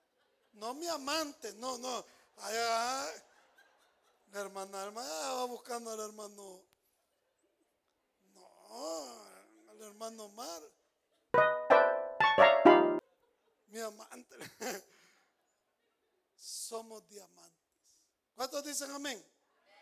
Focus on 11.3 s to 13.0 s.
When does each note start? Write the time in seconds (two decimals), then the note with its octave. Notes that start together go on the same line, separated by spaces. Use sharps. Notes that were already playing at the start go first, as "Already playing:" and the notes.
11.34 B4 D#5
11.70 B4 C5 D5 E5 G5 A5
12.20 A5 C#6
12.38 C#5 D5 E5 F5 A#5
12.65 D#4 F4 G4 F5 B5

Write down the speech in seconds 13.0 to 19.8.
mi amante. Somos diamantes. ¿Cuántos dicen amén?